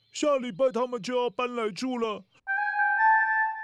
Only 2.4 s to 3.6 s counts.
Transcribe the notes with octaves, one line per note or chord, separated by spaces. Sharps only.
G5
G#5
G5
A5
A5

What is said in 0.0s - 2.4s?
下礼拜他们就要搬来住了，